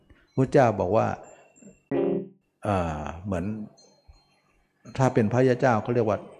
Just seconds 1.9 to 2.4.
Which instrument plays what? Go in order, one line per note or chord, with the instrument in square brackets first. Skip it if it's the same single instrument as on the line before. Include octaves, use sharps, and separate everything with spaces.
[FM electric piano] C#3
F3
G3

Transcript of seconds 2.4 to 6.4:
เหมือนถ้าเป็นพระยาเจ้าเขาเรียกว่า